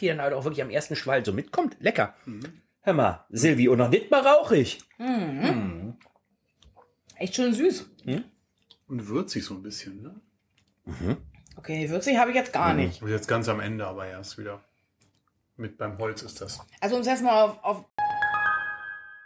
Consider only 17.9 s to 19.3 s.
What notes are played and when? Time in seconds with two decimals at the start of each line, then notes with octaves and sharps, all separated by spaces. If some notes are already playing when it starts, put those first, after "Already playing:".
17.98 G#5
18.10 G#5
18.22 G#6
18.34 D#6
18.46 G6